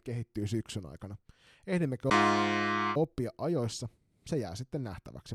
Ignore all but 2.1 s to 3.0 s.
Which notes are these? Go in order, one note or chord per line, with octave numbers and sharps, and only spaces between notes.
G#2 F4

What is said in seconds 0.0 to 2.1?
kehittyy syksyn aikana. Ehdimmekö